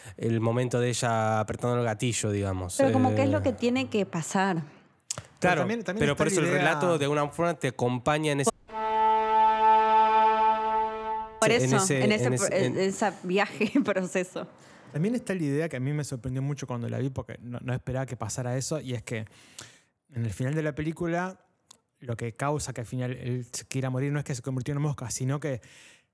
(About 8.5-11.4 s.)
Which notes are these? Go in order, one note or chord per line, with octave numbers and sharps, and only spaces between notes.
A3 A4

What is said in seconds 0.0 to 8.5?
el momento de ella apretando el gatillo, digamos. Pero como que es Eh, lo que tiene que pasar. Claro, también- también pero por eso el relato de alguna forma te acompaña en ese,